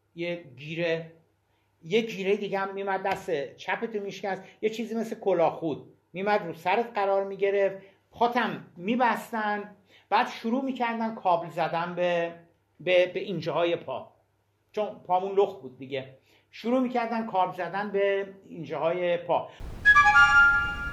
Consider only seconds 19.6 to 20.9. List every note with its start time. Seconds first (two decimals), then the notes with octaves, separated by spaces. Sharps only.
19.86 G#6
19.95 D6
20.05 G#5
20.14 F6